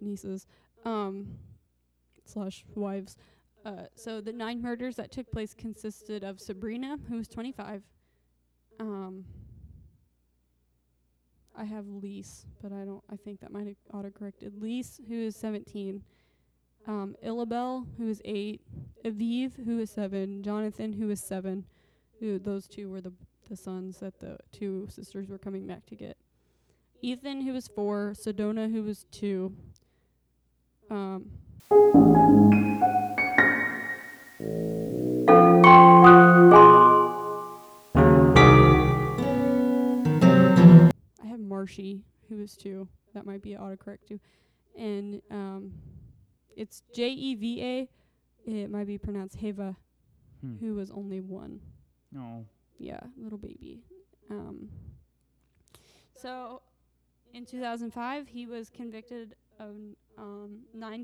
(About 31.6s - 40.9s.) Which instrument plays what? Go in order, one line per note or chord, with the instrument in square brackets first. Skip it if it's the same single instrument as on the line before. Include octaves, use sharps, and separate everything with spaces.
[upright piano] G#4
A1
G#5
G#2
D#7
F#5
C#7
A#6
[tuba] A1
B1
[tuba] F3 [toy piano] C#4 A4 F5
[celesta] G5 C#7 [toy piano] C6 C#6
[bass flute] F4 [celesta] F#5 D#6 F#6
[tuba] B2 [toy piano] G#4 G#5 C6 [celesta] D#5
[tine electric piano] D#2 C#3 F#3
C2 D#3 F#4 G#4 D6 B6
[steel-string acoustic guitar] B3 C#4
D#3
C3 F#3 C4
D#2 C3 E3 F3 B3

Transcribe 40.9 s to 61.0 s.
I have Marshey, who was two. That might be autocorrect too. And um, it's J E V A. It might be pronounced Heva, Hmm. who was only one. Oh. Yeah, little baby. Um, so in 2005, he was convicted of um, nine